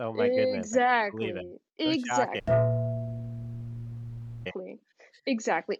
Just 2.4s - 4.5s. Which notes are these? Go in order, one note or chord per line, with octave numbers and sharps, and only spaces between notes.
A#2 F#4 B4 E5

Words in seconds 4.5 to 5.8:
Shocking. Exactly.